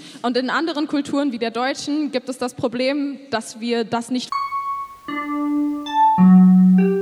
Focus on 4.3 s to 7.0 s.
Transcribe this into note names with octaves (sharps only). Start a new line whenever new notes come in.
C#6
D4
A5
F#3
G4